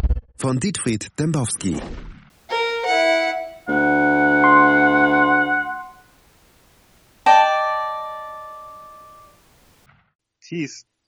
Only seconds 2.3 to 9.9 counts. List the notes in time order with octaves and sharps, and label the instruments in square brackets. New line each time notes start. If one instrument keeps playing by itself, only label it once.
[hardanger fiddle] A#4
E4 F#5
[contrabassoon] D2 [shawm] F#5
[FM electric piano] C6
[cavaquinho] D5 D#5 G5 A5